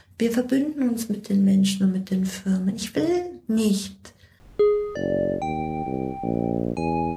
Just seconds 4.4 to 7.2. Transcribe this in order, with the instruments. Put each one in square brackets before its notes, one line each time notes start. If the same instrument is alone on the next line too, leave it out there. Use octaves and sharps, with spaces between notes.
[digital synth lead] G#4
[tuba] F#1 [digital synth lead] D5
[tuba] D#2 [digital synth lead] G5
[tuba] C2
A#1
[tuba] E2 [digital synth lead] G#5